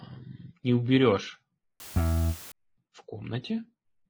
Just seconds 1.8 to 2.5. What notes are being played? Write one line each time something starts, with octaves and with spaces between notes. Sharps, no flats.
E2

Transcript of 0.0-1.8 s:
не уберешь